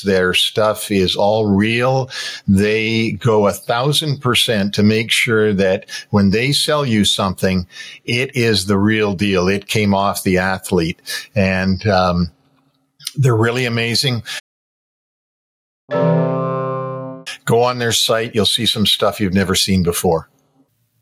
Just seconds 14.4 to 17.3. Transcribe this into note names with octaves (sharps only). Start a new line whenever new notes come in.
C3 E3 A4 D5